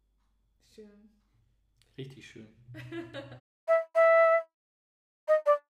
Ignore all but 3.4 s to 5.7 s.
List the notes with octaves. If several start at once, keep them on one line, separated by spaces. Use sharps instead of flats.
E5
E5
D#5
D5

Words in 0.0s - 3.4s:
Schön. Richtig schön.